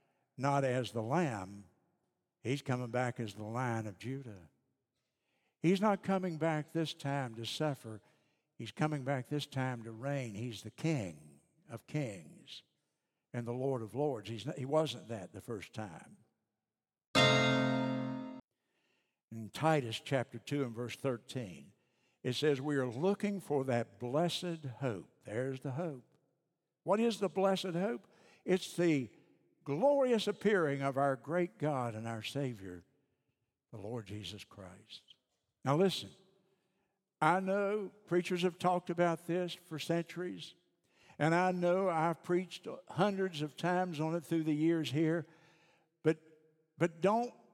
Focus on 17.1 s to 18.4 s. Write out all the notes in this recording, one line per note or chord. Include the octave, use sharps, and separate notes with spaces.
C3 A3 C4 D#4 F5 A#5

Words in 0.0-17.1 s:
not as the lamb, He's coming back as the lion of Judah. He's not coming back this time to suffer. He's coming back this time to reign. He's the King of kings and the Lord of lords. He's not, he wasn't that the first time.